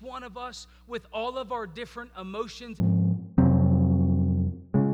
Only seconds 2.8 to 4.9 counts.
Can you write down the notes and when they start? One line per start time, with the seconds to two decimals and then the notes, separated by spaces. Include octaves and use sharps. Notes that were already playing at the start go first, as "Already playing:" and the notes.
Already playing: G#2 F3 G#3 C4
3.38 F2 C3 F#3 C4
4.74 C#3 G#3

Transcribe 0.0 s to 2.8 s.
one of us with all of our different emotions